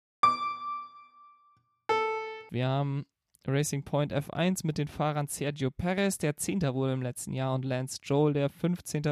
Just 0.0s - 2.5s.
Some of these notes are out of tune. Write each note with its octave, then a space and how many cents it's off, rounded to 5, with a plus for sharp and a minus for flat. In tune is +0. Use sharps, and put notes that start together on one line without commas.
D6 -5
A4 +0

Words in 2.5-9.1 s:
Wir haben Racing Point F1 mit den Fahrern Sergio Perez, der 10. wurde im letzten Jahr, und Lance Joel, der 15.